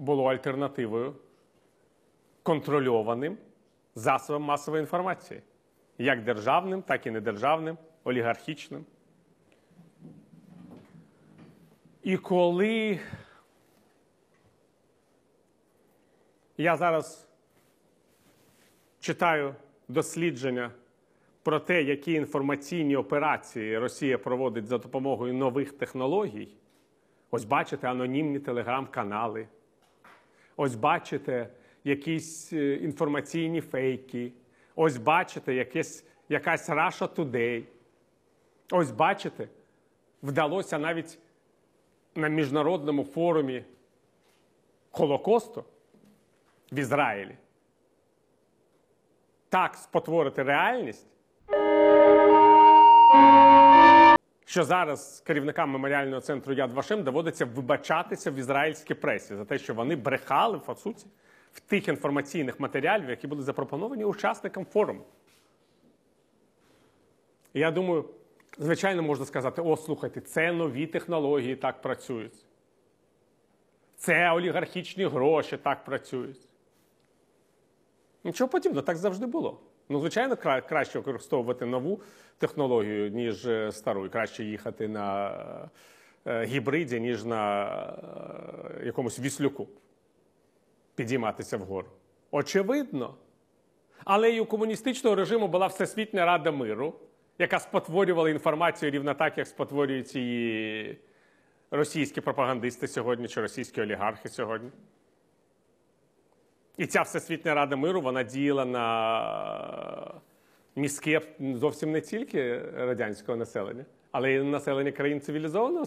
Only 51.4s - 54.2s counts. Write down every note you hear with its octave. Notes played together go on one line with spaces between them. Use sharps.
D#4 G#4 D5
A#5
C#4
E4 D5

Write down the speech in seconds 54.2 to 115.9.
що зараз керівникам меморіального центру Яд Вашем доводиться вибачатися в ізраїльській пресі за те, що вони брехали по суті в тих інформаційних матеріалів, які були запропоновані учасникам форуму. І я думаю, звичайно, можна сказати: о, слухайте, це нові технології так працюють. Це олігархічні гроші так працюють. Нічого подібного, так завжди було. Ну, звичайно, кра краще використовувати нову технологію, ніж е, стару. І краще їхати на е, гібриді, ніж на е, якомусь віслюку. Підійматися вгору. Очевидно. Але і у комуністичного режиму була Всесвітня Рада миру, яка спотворювала інформацію рівно так, як спотворюють її російські пропагандисти сьогодні чи російські олігархи сьогодні. І ця Всесвітня Рада миру вона діяла на мізки зовсім не тільки радянського населення, але й населення країн цивілізованого